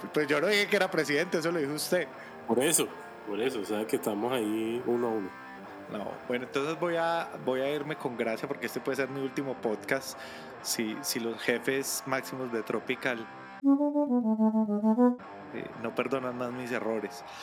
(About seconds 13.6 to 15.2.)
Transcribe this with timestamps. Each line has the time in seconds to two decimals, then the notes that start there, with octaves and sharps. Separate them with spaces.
13.63 C#4
13.78 D4
13.93 D4
14.08 B3
14.22 A3
14.37 A3
14.52 A3
14.67 G#3
14.82 A3
14.96 B3